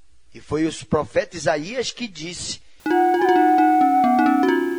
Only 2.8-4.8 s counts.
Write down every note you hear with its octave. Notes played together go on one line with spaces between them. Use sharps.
D#4
F4 F#5
F4 G#5
F#4
F4 F#5
D#4
D#4
C#4
B3
D#4
C#4
F#4
F4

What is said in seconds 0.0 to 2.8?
E foi o profeta Isaías que disse